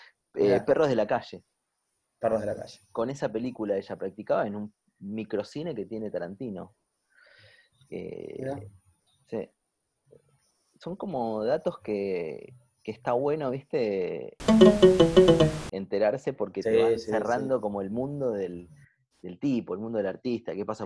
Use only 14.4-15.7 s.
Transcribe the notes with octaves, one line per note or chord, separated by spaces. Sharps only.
A3
F#3
G#3
F#3
E3
F#3
E3
D#3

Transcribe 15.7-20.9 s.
enterarse porque te Sí, van sí, cerrando como el mundo del, del tipo, el mundo del artista, qué pasa